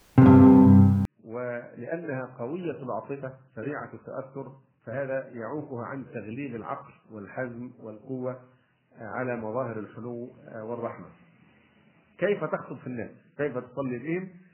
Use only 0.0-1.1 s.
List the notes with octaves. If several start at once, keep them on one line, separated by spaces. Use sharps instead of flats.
E2 G2 C3